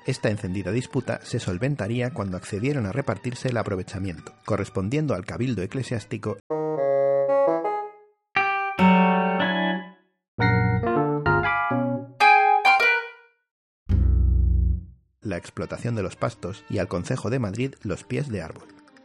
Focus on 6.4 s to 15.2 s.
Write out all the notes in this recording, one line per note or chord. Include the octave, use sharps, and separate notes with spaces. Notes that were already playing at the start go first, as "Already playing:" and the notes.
D#3
C#3
C#4
E3
G#4
G4
F#3 G3 A3 F#4
D4 E4 G#5
A#1 F#2 A#4 F#5 A#6 C7
A#3 F4
D3 A4
G1 D2 F4 G#4 A#5 F6
F5 G#5 B5 D6
B2 C#4
G#4 G5 G#5 G6
G5 C6 F6
A#4 B4
B1 F2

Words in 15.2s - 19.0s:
la explotación de los pastos y al Concejo de Madrid los pies de árbol.